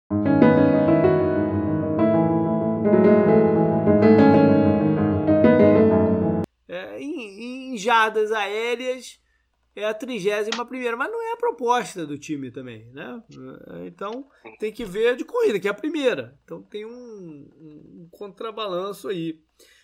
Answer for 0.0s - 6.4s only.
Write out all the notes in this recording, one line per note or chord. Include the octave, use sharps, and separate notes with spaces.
G#2
D#3 C#4
D#3 B3
G#2 C#4
G#2 D#4
D#3 E4
D#3 F#4
D#3
G#2
G#2
D#3
D#3
A2 E4
E3
A2
A2
A2
A2
G#3
A2 F#3
A2 G#3
E3 A3
A2
E3
A2
G#2 G#3
G#2 A3
D#3 C#4
D#3 C#4
G#2
G#2
D#3
G#2
G#2
G#2 D#4
D#3 B3
G#2 G#3
F#2 A3
F#2
F#2
E3